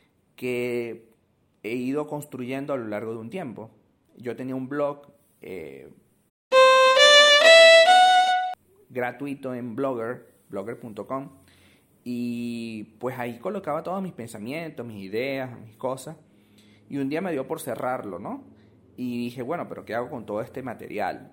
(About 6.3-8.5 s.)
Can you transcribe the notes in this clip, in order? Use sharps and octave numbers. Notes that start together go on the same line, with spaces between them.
C5
D5
E5
F#5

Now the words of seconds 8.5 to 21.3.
gratuito en Blogger, blogger.com, y pues ahí colocaba todos mis pensamientos, mis ideas, mis cosas. Y un día me dio por cerrarlo, ¿no? Y dije, bueno, pero ¿qué hago con todo este material?